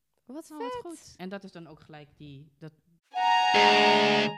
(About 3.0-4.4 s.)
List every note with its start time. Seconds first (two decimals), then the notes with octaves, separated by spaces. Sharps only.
3.15 F#5 G#5 A#5
3.55 D2 G#3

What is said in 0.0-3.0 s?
Wat Oh, vet. wat goed. En dat is dan ook gelijk die, dat